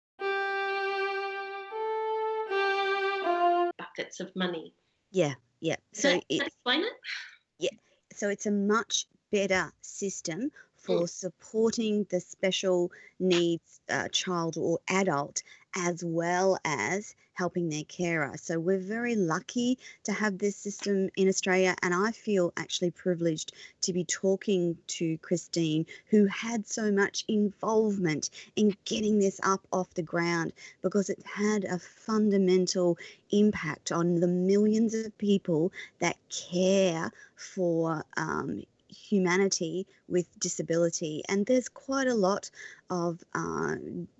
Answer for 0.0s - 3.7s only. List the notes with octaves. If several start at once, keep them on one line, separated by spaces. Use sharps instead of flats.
G4
A4
G4
F4